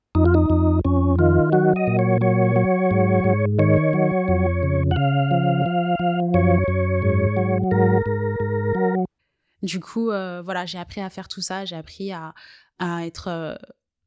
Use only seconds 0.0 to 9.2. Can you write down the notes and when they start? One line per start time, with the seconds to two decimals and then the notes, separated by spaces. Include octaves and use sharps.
0.15 F2 D#4
0.26 F4
0.34 D#4
0.50 F2
0.85 F2 C#4
1.19 D#3 F4
1.52 F#3 F#4
1.76 D#5
1.87 A#2
1.99 C#5
2.21 F#3 C#5
2.56 F#3
2.91 G#2
3.24 G#2
3.59 D#3 C#5
3.93 F#3
4.28 F2
4.63 C#3
4.91 F#5
4.96 C#3 F5
5.31 F3
5.66 F3
5.99 F3
6.34 F#2 C#5
6.68 F#2
7.02 G#2
7.37 F#3
7.71 G#2 A#4
8.06 G#2
8.40 G#2
8.75 F#3